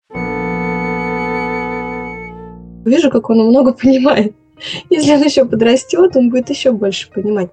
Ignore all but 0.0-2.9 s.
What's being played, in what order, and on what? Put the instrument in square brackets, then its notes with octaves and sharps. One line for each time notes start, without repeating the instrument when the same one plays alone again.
[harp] A#1 [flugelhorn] B3 [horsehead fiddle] A4 [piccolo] C#7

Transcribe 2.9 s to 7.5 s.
вижу, как он много понимает. Если он еще подрастет, он будет еще больше понимать.